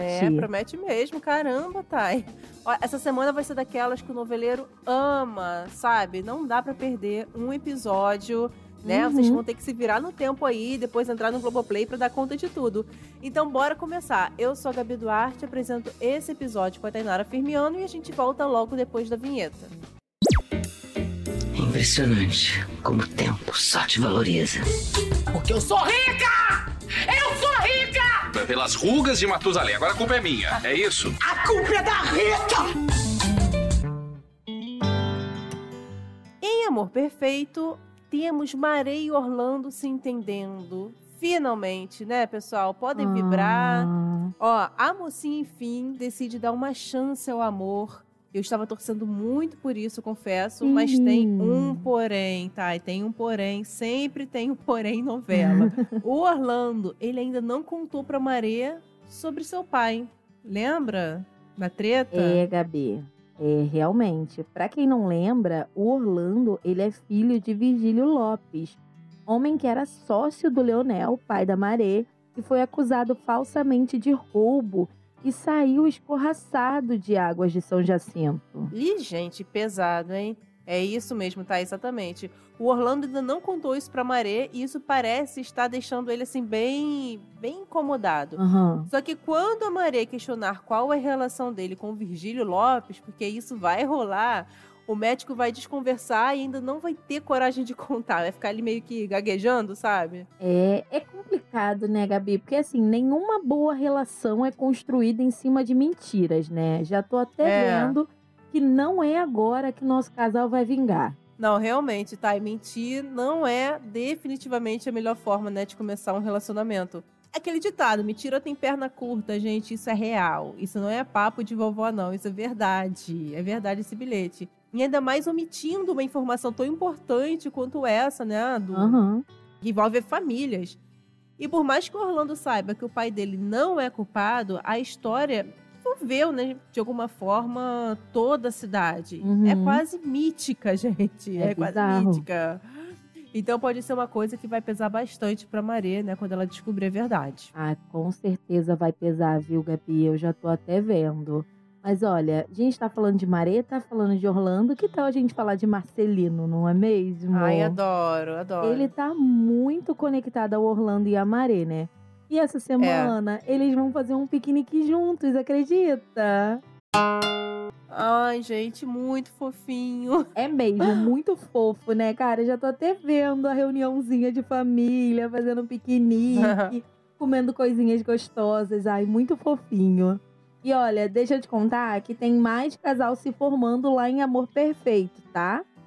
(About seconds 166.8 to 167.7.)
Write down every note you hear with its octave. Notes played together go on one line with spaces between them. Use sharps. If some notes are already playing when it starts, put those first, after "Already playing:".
G#3
F5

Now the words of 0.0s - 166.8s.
É, promete mesmo. Caramba, Thay. essa semana vai ser daquelas que o noveleiro ama, sabe? Não dá para perder um episódio. Né? Uhum. Vocês vão ter que se virar no tempo aí, depois entrar no Globoplay para dar conta de tudo. Então, bora começar. Eu sou a Gabi Duarte, apresento esse episódio com a Tainara Firmiano e a gente volta logo depois da vinheta. Impressionante como o tempo só te valoriza. Porque eu sou rica! Eu sou rica! Pelas rugas de Matusalém. Agora a culpa é minha, é isso? A culpa é da Rita! Em Amor Perfeito, temos Maré e Orlando se entendendo. Finalmente, né, pessoal? Podem ah. vibrar. Ó, a mocinha, enfim, decide dar uma chance ao amor eu estava torcendo muito por isso, confesso, uhum. mas tem um porém, tá? E tem um porém, sempre tem um porém novela. o Orlando, ele ainda não contou pra Maria sobre seu pai. Lembra da treta? É, Gabi. É, realmente. Para quem não lembra, o Orlando, ele é filho de Virgílio Lopes, homem que era sócio do Leonel, pai da Maré, e foi acusado falsamente de roubo e saiu escorraçado de águas de São Jacinto. Ih, gente, pesado, hein? É isso mesmo, tá? Exatamente. O Orlando ainda não contou isso pra Maré e isso parece estar deixando ele, assim, bem, bem incomodado. Uhum. Só que quando a Maré questionar qual é a relação dele com o Virgílio Lopes, porque isso vai rolar, o médico vai desconversar e ainda não vai ter coragem de contar. Vai ficar ali meio que gaguejando, sabe? É, é complicado, né, Gabi? Porque assim, nenhuma boa relação é construída em cima de mentiras, né? Já tô até é. vendo que não é agora que nosso casal vai vingar. Não, realmente, tá? E mentir não é definitivamente a melhor forma, né, de começar um relacionamento. Aquele ditado, mentira tem perna curta, gente, isso é real. Isso não é papo de vovó, não. Isso é verdade. É verdade esse bilhete. E ainda mais omitindo uma informação tão importante quanto essa, né? Do, uhum. Que envolve famílias. E por mais que o Orlando saiba que o pai dele não é culpado, a história envolveu, né, de alguma forma, toda a cidade. Uhum. É quase mítica, gente. É, é quase mítica. Então pode ser uma coisa que vai pesar bastante pra Maré, né, quando ela descobrir a verdade. Ah, com certeza vai pesar, viu, Gabi? Eu já tô até vendo. Mas olha, a gente tá falando de Maré, tá falando de Orlando, que tal a gente falar de Marcelino, não é mesmo? Ai, adoro, adoro. Ele tá muito conectado ao Orlando e a Maré, né? E essa semana é. eles vão fazer um piquenique juntos, acredita?